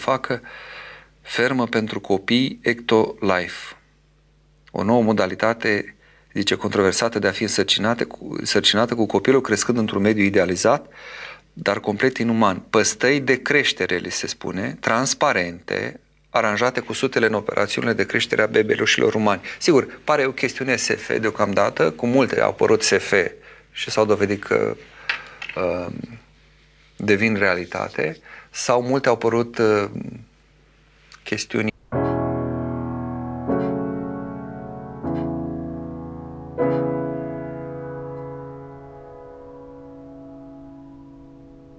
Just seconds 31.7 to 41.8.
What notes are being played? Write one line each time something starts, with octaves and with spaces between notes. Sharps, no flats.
E2 B2 G#3 C#4 E4
C#3 F#3 A3 C#4 F#4
E2 C#3 E3
C#3 E3 B3 E4 B4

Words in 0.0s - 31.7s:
facă. Fermă pentru copii Ecto Life. O nouă modalitate, zice, controversată de a fi însărcinată cu, însărcinată cu copilul crescând într-un mediu idealizat, dar complet inuman. Păstăi de creștere, li se spune, transparente, aranjate cu sutele în operațiunile de creștere a bebelușilor umani. Sigur, pare o chestiune SF deocamdată, cu multe au apărut SF și s-au dovedit că uh, devin realitate, sau multe au apărut uh, chestiuni